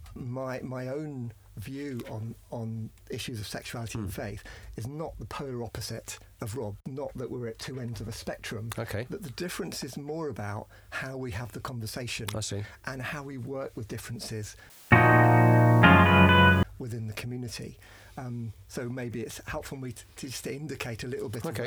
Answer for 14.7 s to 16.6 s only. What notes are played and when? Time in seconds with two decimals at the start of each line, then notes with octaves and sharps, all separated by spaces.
14.92 A#2 F3 A#3 D#4 F#4
15.83 F#2 C#3 F3 G#3 F4
16.06 B4
16.29 B4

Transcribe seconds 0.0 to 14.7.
my my own view on on issues of sexuality mm. and hmm. faith is not the polar opposite of Rob. Not that we're at two ends of a spectrum. Okay. But the difference is more about how we have the conversation. I see. And how we work with differences